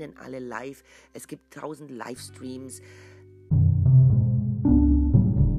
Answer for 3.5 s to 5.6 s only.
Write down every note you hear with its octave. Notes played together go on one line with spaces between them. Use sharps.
F#2 B2 D#3
C3
G#2 B2 G#3
C#2 B3 C#4 D4
A2 C#3 F#3 G3
E1 D2